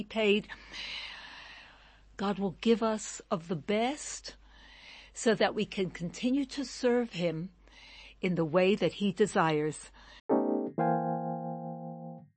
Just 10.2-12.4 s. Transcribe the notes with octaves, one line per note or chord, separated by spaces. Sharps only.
A3 B3 C#4 D#4 G4 A4
E3 A#3 C5 F5 G5 G#5